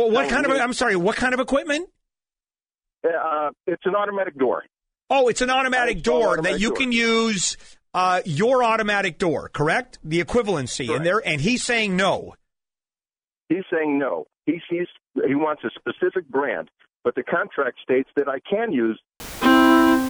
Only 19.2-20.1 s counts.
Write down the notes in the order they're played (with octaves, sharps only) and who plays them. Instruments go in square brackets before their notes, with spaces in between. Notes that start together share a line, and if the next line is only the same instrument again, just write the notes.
[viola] C4 [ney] E4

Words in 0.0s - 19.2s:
He's What kind of, I'm sorry, what kind of equipment? Uh, it's an automatic door. Oh, it's an automatic It's door automatic that you door. can use uh, your automatic door, correct? The equivalency. And there, and he's saying no. He's saying no. He sees he wants a specific brand, but the contract states that I can use